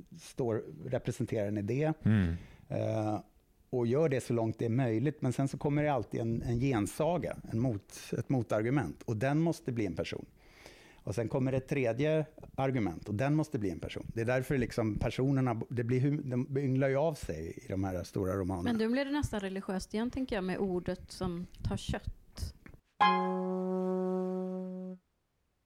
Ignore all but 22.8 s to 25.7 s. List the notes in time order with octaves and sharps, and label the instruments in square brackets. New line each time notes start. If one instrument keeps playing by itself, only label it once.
[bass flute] F#3 [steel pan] G#5 C6